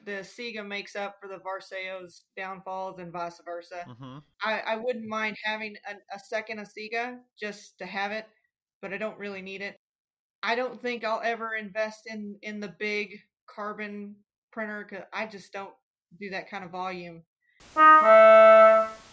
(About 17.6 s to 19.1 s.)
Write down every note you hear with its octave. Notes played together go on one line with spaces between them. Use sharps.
D#4
A3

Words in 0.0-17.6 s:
The Asiga makes up for the Varseo's downfalls and vice versa. Mm-hmm. I, I wouldn't mind having a, a second Asiga just to have it, but I don't really need it. I don't think I'll ever invest in in the big carbon printer because I just don't do that kind of volume,